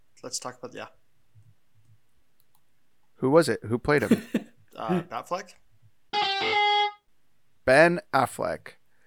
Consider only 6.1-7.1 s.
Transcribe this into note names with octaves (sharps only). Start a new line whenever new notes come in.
G#4
G4
A4
G#4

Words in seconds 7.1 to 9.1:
ben Affleck.